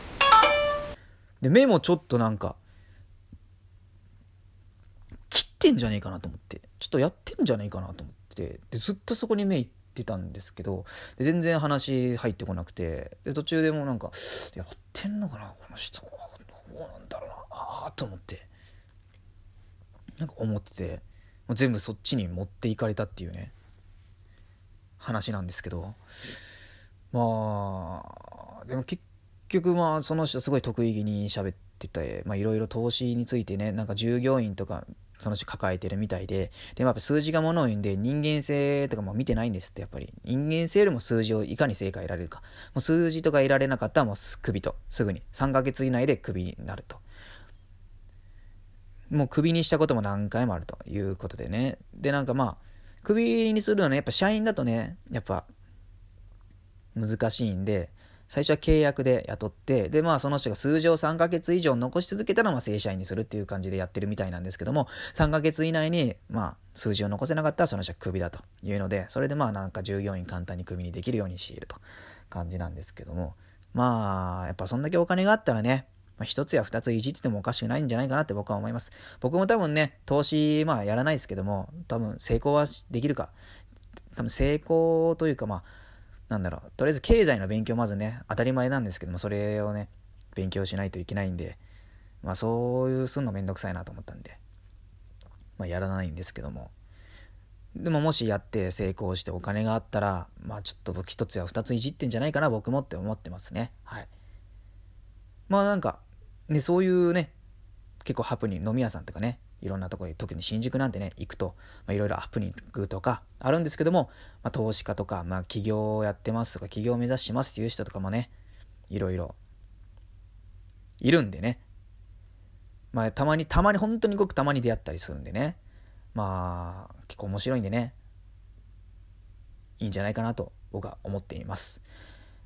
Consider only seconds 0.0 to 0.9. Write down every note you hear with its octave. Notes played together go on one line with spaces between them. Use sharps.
C#5
A4
D5